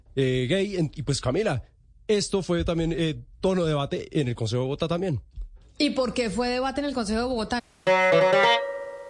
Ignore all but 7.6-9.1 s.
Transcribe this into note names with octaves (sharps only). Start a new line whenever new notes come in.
F#3
E3
F#3
G3
A#3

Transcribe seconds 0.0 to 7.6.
gay, y pues Camila, esto fue también eh, tono de debate en el Consejo de Bogotá también. ¿Y por qué fue debate en el Consejo de Bogotá?